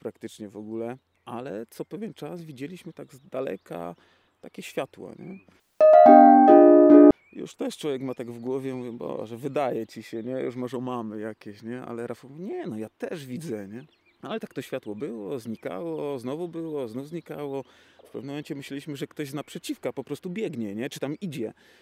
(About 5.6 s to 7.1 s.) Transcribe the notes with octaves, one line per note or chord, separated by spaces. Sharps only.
D#5
F5
B3 D4 G4 G5
D4 F4 G#4 D#5
D4 F4 G#4